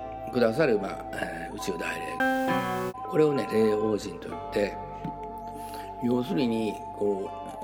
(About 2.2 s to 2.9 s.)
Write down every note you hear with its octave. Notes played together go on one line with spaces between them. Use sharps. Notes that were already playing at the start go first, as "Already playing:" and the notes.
Already playing: C4
B2 F#3